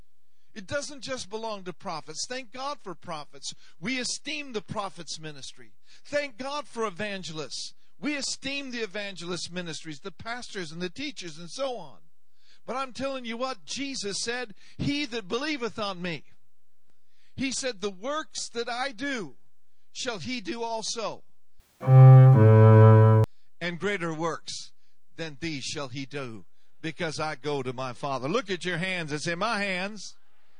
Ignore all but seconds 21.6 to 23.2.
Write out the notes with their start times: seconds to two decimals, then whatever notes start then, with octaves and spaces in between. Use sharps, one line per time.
21.85 C3
22.38 A2